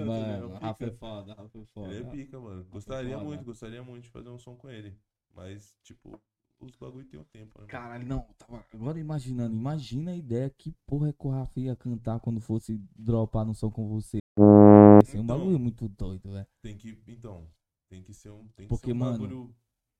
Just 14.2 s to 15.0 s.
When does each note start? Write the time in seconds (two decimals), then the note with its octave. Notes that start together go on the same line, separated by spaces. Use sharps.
14.39 G#2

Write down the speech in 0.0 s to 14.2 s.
É mano. o Rafa é foda, Rafa é foda. Ele é pica, mano. Gostaria foda. muito, gostaria muito de fazer um som com ele. Mas, tipo, os bagulho tem o tempo, né? mano? Caralho, não, tava agora imaginando, imagina a ideia que porra é que o Rafa ia cantar quando fosse dropar no som com você.